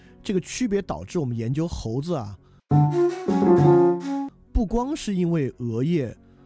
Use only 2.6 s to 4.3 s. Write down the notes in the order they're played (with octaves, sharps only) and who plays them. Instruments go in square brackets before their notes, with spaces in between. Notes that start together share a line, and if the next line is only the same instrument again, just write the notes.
[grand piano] D3 [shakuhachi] D4
[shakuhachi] F4
F#4
[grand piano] F#3 [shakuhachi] C#4
[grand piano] F#3
F3
[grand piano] D3 [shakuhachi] C#4
[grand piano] F3
[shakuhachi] C#4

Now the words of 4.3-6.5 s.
不光是因为额叶，